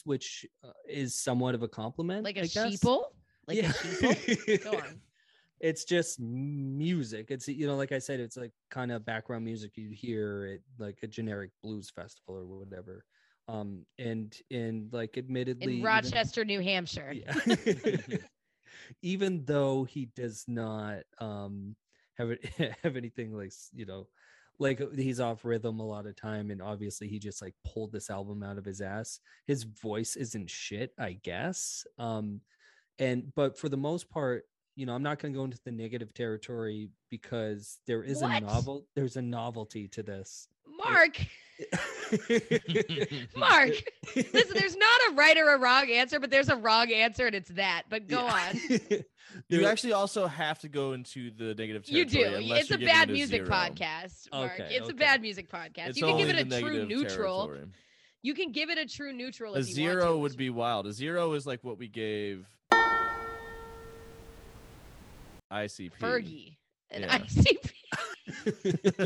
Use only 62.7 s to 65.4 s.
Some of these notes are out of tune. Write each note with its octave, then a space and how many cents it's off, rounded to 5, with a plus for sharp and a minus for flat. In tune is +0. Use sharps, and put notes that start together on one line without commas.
A#4 -45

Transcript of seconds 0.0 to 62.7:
which uh, is somewhat of a compliment. Like a sheeple? Like Yeah. a sheeple? Go on. It's just music. It's you know, like I said, it's like kind of background music you hear at like a generic blues festival or whatever. Um, and and like admittedly, In even- Rochester, New Hampshire. yeah. even though he does not um have it have anything like you know like he's off rhythm a lot of time and obviously he just like pulled this album out of his ass his voice isn't shit i guess um and but for the most part you know i'm not going to go into the negative territory because there is What? a novel there's a novelty to this Mark, Mark, listen, there's not a right or a wrong answer, but there's a wrong answer, and it's that. But go on. You actually also have to go into the negative territory. You do. It's a bad it music zero. podcast, Mark. Okay, it's a bad music podcast. It's you can give it a true negative neutral. territory. You can give it a true neutral. A if you want zero to. would be wild. A zero is like what we gave